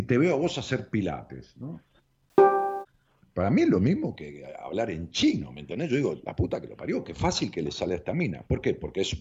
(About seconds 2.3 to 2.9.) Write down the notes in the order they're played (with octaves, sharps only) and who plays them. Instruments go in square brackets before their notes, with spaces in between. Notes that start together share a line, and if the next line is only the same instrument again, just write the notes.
[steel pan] G4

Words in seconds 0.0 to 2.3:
te veo a vos hacer pilates, ¿no?